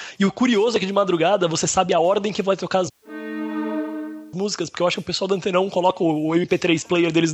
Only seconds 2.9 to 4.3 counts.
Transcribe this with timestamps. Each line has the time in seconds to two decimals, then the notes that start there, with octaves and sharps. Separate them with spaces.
3.05 A3 D#4